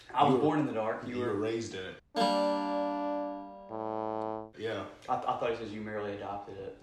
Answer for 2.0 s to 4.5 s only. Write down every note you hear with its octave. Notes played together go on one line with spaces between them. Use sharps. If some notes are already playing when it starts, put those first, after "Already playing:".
G3 A#3 D4
A2